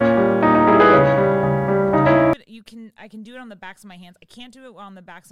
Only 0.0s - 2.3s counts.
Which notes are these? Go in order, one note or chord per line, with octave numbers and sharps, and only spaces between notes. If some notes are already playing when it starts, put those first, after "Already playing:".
Already playing: A#2 C#4
G3
A#2 D#4
D#4
G3 E4 G#4
G#4 B4
C#3 C#4
G3
C#3
G3
C#3 D#4
C#4 E4